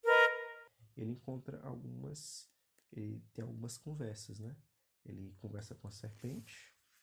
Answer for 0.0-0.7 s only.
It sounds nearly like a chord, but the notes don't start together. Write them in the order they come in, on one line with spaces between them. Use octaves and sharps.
A#4 B4 D#5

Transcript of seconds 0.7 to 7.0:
ele encontra algumas, ele tem algumas conversas, né? Ele conversa com a serpente,